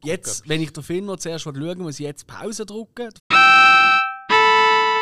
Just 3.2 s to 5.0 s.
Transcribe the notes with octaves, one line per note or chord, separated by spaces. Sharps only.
G5 E6
A4 B5